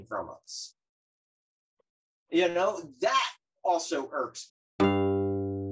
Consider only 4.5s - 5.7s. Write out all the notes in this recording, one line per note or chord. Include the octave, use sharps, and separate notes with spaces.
G2 F5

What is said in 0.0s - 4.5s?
from us. You know, that also irks